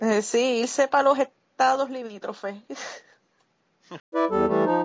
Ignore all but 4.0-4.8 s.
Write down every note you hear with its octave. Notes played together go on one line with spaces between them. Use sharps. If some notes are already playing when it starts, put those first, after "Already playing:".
E4 B4 D5
E2 G3 A4
E3 G3 A3
F3 D#4